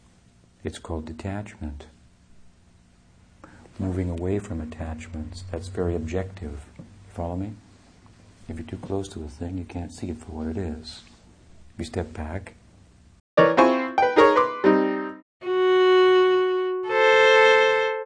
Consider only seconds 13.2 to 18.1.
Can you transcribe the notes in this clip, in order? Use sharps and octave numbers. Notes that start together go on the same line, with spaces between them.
E3 A#4 C#5 D5
C4 E4 F4 C5 G#5 C#6
B4 G5
D#4 G#4 A#4 C#5
B4 C6 D6
G3 C4 D#4
F#4
A4 C5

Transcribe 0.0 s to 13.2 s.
It's called detachment moving away from attachments. That's very objective. You follow me? If you're too close to a thing, you can't see it for what it is. If you step back